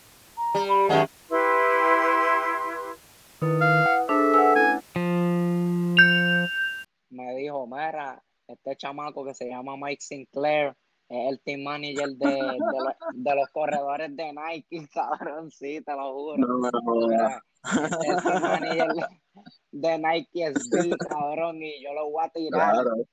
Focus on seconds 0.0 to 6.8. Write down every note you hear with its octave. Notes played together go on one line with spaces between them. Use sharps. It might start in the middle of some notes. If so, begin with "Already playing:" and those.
A#5
G3
B5
F#2 D#3 G#3 F#5
E4 G4 B4 C6
D#3 E4 B4 D#6
F5
F#5
D4 G#4 A4 C5 E5
B4 F#5 G#5 E6
A3 C#4 E4 G#5
F3
G6 F7